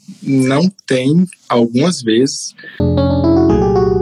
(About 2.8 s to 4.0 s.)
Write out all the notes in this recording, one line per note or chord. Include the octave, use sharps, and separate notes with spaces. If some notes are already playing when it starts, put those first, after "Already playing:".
Already playing: F2 C3 F3 A3 D4 G#4
C#4
D4
E4
F#4
C2 A#2 F#3 A3 G#4
G4
F#4